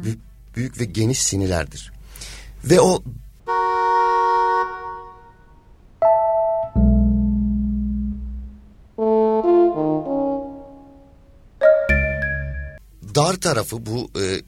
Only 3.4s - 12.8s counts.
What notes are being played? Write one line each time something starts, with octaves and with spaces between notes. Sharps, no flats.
F#4 A#4
E5 A5
B1 G#3
A3
F4
D#3
C#4
C#5 D#5 F6
C#2 A6 D7
G#6